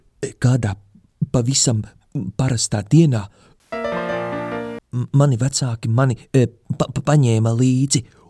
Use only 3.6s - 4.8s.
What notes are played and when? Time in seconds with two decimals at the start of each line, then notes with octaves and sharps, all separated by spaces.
3.72 A#3 E5
3.84 D5
3.92 F3 C5
4.09 A#2 D5
4.32 D4
4.52 A#3